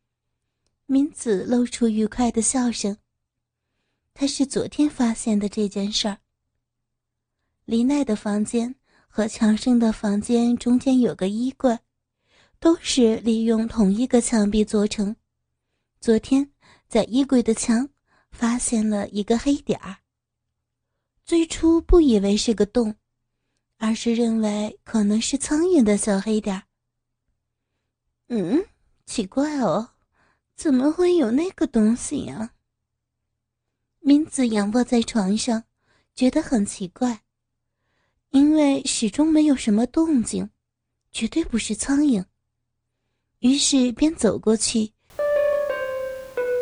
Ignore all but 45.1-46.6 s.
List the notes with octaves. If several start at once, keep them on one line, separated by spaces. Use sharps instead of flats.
D5
C#5
C#5
C5
B4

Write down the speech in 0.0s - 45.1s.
明子露出愉快的笑声。他是昨天发现的这件事儿。李奈的房间。和强生的房间中间有个衣柜，都是利用同一个墙壁做成。昨天在衣柜的墙发现了一个黑点儿。最初不以为是个洞，而是认为可能是苍蝇的小黑点儿。嗯，奇怪哦，怎么会有那个东西呀？明子仰卧在床上，觉得很奇怪。因为始终没有什么动静，绝对不是苍蝇。于是便走过去，